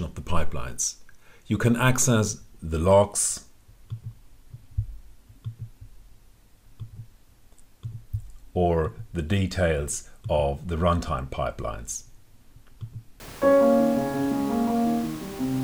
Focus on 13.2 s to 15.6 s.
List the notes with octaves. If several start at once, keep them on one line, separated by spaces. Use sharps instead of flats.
G3 C#4 C#5
A#3
D#3
C#3
C#3
G#3
A#3
A#3
D#3
D#3
G3
C3